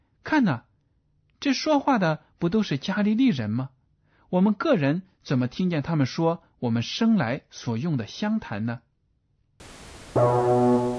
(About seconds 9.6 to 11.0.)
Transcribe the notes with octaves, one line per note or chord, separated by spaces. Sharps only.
B2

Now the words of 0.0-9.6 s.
：“看呐，这说话的不都是加利利人吗？我们个人怎么听见他们说？”我们生来所用的香坛呢？